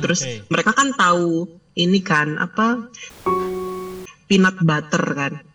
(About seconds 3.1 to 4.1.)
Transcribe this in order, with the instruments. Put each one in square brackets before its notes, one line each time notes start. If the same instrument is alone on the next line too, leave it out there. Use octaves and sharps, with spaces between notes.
[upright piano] F#3 C#6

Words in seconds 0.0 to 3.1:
Terus okay. mereka kan tahu ini kan apa